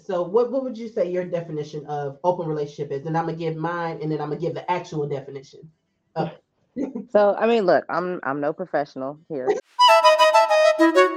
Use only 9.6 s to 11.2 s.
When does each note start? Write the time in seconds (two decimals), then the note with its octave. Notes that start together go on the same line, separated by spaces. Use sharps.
9.79 B5
9.88 E5 A5
10.03 D#5 B5
10.18 D#5 B5
10.33 E5 A5
10.49 D#5 G#5
10.63 E5
10.79 E4 D#5
10.95 F#4 C#5